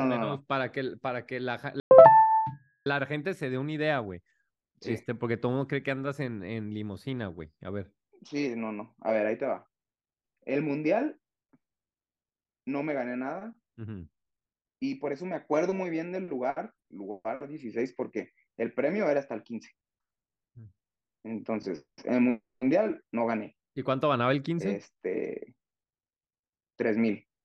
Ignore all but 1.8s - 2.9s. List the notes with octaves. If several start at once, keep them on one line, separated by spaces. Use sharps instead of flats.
C5
E5
A5